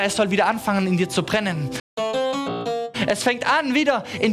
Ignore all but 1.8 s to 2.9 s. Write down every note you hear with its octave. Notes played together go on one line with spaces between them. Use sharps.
A3
C4
C#4
A#1
A#3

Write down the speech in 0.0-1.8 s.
es soll wieder anfangen in dir zu brennen.